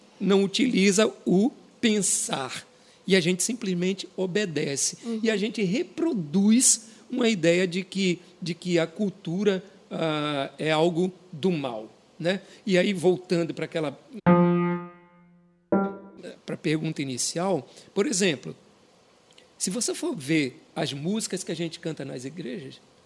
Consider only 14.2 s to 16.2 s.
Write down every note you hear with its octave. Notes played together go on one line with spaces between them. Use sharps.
F3
G3